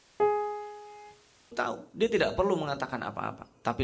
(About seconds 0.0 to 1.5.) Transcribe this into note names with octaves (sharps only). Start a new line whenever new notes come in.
G#4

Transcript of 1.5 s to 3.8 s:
tahu, dia tidak perlu mengatakan apa-apa. Tapi